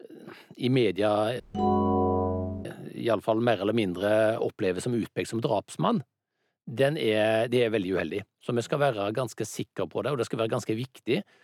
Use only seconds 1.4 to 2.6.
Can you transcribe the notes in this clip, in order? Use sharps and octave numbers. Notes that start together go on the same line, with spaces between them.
F#2 G#3 F#4 F#5 B5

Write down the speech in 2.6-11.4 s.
iallfall mer eller mindre oppleves som utpekt som drapsmann, den er, det er veldig uheldig. Så vi skal være ganske sikre på det, og det skal være ganske viktig